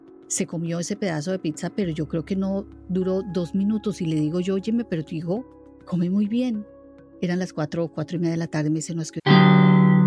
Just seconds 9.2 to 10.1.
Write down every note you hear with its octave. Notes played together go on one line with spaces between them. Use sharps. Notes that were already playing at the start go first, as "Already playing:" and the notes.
D3 F#3 B3 G4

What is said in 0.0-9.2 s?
se comió ese pedazo de pizza, pero yo creo que no duró dos minutos y le digo yo, óyeme, pero tu hijo come muy bien. Eran las cuatro o cuatro y media de la tarde, me dice, no es que